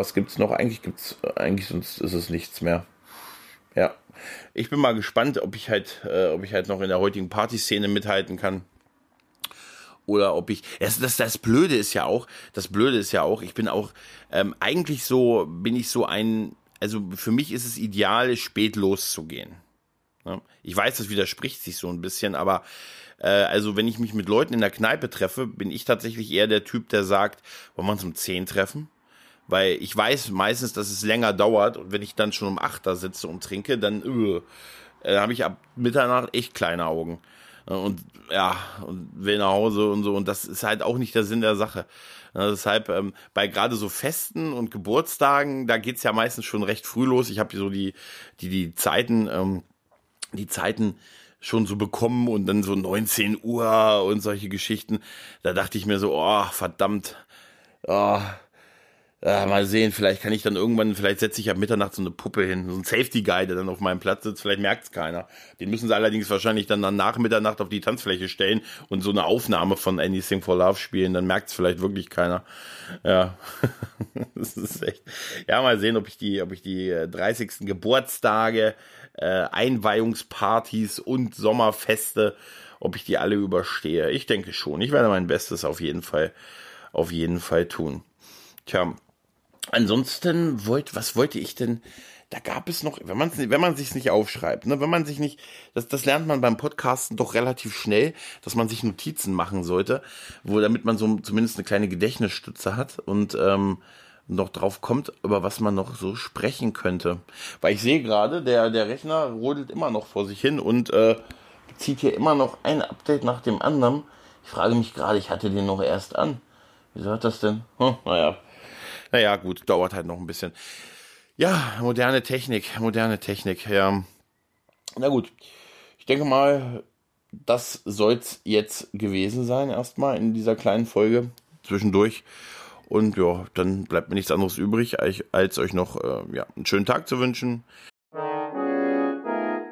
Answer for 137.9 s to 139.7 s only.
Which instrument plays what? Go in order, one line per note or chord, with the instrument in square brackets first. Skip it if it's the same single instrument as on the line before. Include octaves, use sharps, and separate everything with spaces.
[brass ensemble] D3 D#3
G3 B3 C#4 F4 F#4 G#4
A3 B3 D#4 F4 G#4 A#4